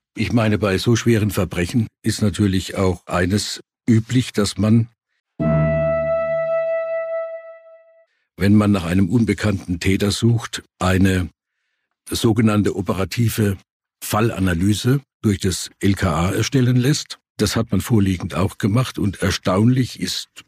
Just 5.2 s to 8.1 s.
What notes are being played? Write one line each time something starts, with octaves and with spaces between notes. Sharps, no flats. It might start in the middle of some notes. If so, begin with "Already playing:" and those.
D#2 E5